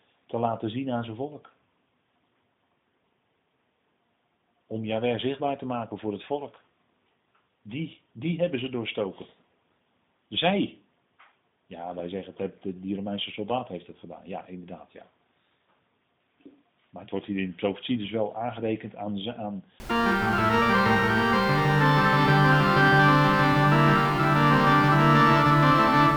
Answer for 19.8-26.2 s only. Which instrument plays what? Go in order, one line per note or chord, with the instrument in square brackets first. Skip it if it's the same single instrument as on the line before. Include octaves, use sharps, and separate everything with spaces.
[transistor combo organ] A#3 F4
G3
A2
F4
A2 E4
A#3 A#4
D5
G3 C5
A2 A#4
A2
G4
A#3
G3 C5
D3
A#4
D3
C4 A4
G3
A4
D3
D3 G4
C4
F4
G3
D3 G4
D3
D4
C4
G3
D3
D3
A#3 E4
G3
F4
D3
D3 E4
A#3 D4
G3 C4
D3 D4
D3
E4
A#3
A3 D4
D3 E4
D4
D3
E4
C4 D4
A3 E4
D4
D3
E4